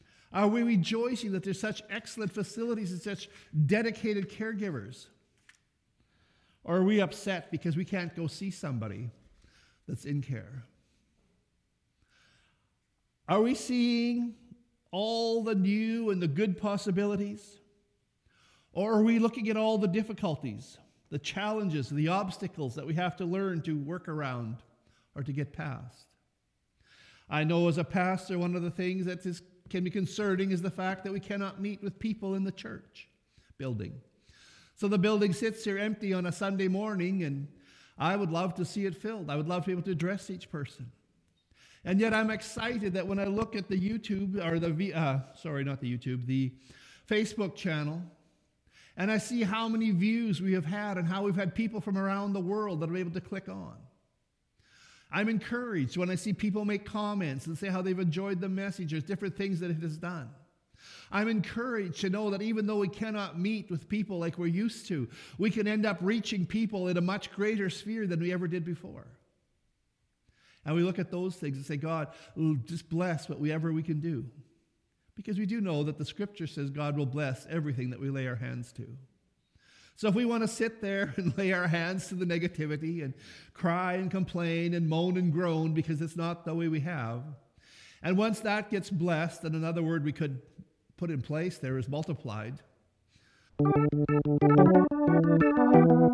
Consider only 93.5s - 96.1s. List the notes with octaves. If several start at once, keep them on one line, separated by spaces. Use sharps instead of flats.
D3
G4
D3 A4
D3
D3 A4
D3
D3 G4
A4
F#3 G4
E4
D4 F#4
D4
E3 F#4
D4
D4 A4
B3
E3 G4
B3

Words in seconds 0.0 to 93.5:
Are we rejoicing that there's such excellent facilities and such dedicated caregivers? Or are we upset because we can't go see somebody that's in care? Are we seeing all the new and the good possibilities? Or are we looking at all the difficulties, the challenges, the obstacles that we have to learn to work around or to get past? I know as a pastor, one of the things that is, can be concerning is the fact that we cannot meet with people in the church building. So the building sits here empty on a Sunday morning, and I would love to see it filled. I would love to be able to address each person. And yet I'm excited that when I look at the YouTube, or the, uh, sorry, not the YouTube, the Facebook channel, and I see how many views we have had and how we've had people from around the world that are able to click on. I'm encouraged when I see people make comments and say how they've enjoyed the message messages, different things that it has done. I'm encouraged to know that even though we cannot meet with people like we're used to, we can end up reaching people in a much greater sphere than we ever did before. And we look at those things and say, God, just bless whatever we can do. Because we do know that the scripture says God will bless everything that we lay our hands to. So if we want to sit there and lay our hands to the negativity and cry and complain and moan and groan because it's not the way we have, and once that gets blessed, and another word we could put in place there is multiplied,